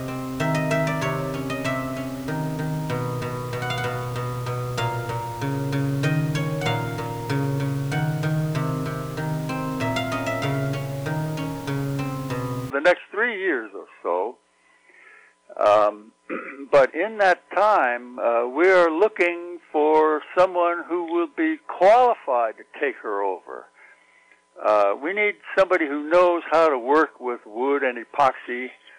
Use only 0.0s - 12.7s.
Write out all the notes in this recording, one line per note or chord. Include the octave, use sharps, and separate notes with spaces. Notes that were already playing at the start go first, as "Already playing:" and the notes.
Already playing: C3 D#5
C4
D#3 E5
D#5
D#3 E5
D5
C3 C#5
C#4
D#5
C3 E5
C#4
D#3
D#3
B2
B2
B2
F#5
F5
F#5
B2
B2
B2
A#2 F5
A#2
C#3
C#3
D#3 D#5
C#4 C#5
A#2 F5 F#5
A#2
C#3
C#3
D#3 F#5
D#3
C3
C3
D#3
C4
A#2 E5
F5
C#4 D#5
E5
C#3 F5
C#4
D#3
C#4
C#3
C4
B2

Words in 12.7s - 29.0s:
the next three years or so. Um, but in that time, uh, we are looking for someone who will be qualified to take her over. Uh, we need somebody who knows how to work with wood and epoxy.